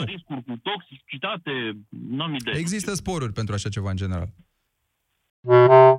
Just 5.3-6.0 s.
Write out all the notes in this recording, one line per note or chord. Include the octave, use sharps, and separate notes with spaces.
B2
C3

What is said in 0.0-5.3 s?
Riscuri cu toxicitate, n-am idee. Există sporuri pentru așa ceva în general.